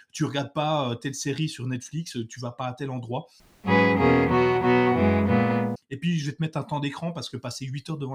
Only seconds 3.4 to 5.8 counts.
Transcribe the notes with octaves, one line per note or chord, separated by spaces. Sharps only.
G#2 F#3 C#4 G#4 B4
E2 B2 A#3 C#4 G#4
B2 F#3 B3 F#4
B2 F#3 B3 F#4
F#2 E3 G#3
A#2 G#3 B3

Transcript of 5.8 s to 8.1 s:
Et puis je vais te mettre un temps d'écran parce que passer 8 heures devant